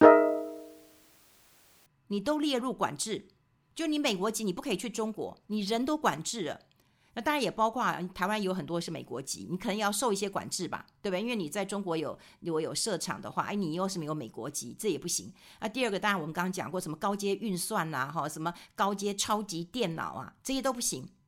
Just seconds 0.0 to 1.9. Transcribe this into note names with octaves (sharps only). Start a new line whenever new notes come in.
D#4 G#4 A#4 D#5 E5